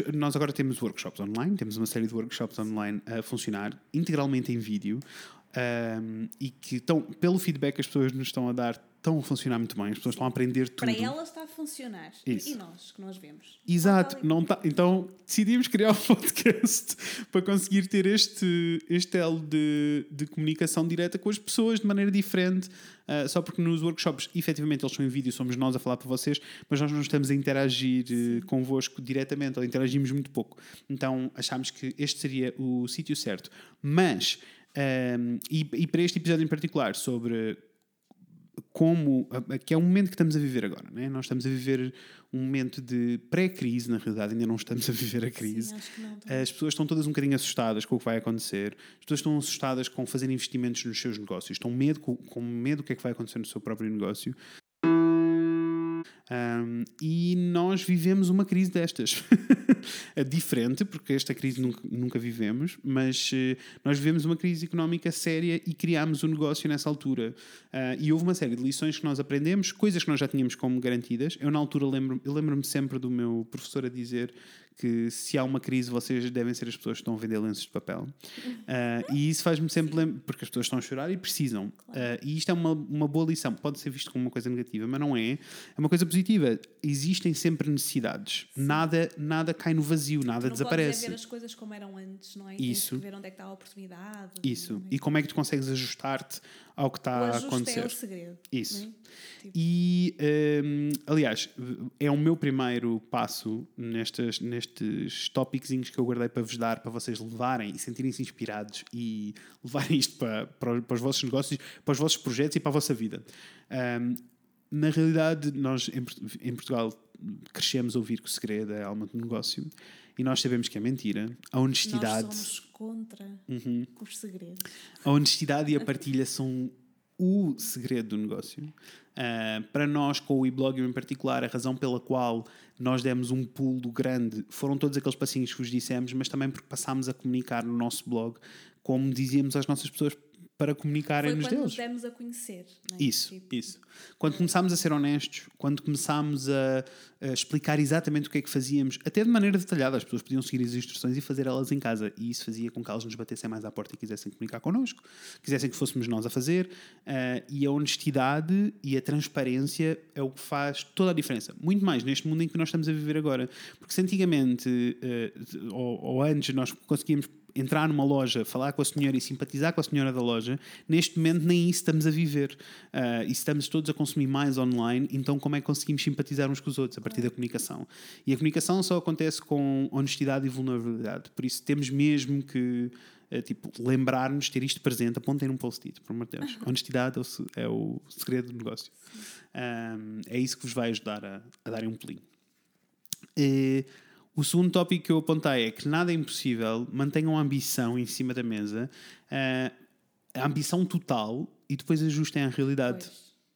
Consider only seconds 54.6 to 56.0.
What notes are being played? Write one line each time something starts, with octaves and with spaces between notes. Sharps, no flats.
E3